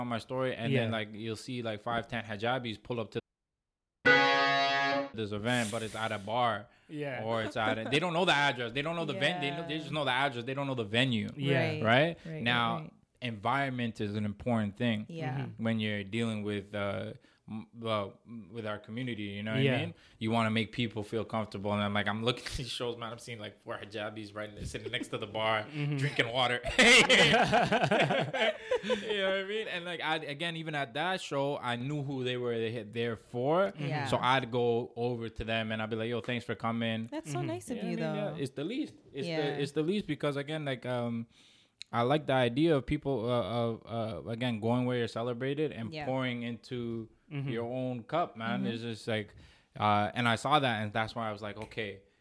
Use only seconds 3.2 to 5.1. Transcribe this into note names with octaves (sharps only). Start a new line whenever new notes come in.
C#4 G#4 B4 F#6 B6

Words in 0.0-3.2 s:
on my story, and then like you'll see like five, ten hijabis pull up to